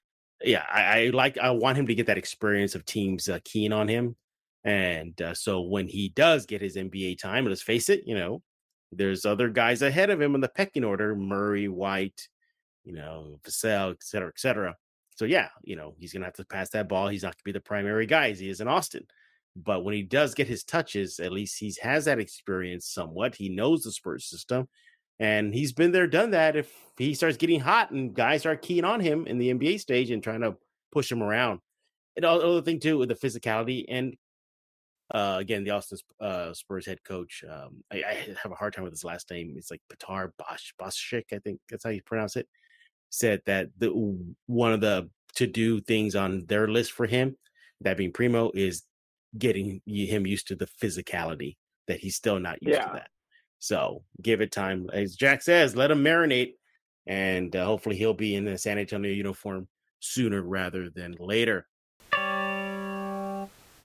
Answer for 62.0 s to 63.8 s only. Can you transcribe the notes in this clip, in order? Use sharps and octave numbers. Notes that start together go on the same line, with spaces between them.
G3 C#5 D5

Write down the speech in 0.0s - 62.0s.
yeah, I, I, like I want him to get that experience of teams uh, keen on him, and uh, so when he does get his NBA time, let's face it, you know, there's other guys ahead of him in the pecking order: Murray, White, you know, Vassell, et cetera, et cetera. So yeah, you know, he's gonna have to pass that ball. He's not gonna be the primary guy as he is in Austin. But when he does get his touches, at least he has that experience somewhat. He knows the Spurs system, and he's been there, done that. If he starts getting hot and guys are keen on him in the NBA stage and trying to push him around, and other thing too with the physicality and uh, again the Austin uh, Spurs head coach. Um, I, I, have a hard time with his last name. It's like Petar Bosch, Boschik, I think that's how you pronounce it. Said that the one of the to do things on their list for him, that being Primo, is getting him used to the physicality that he's still not used yeah. to that. So give it time. As Jack says, let him marinate, and uh, hopefully he'll be in the San Antonio uniform sooner rather than later.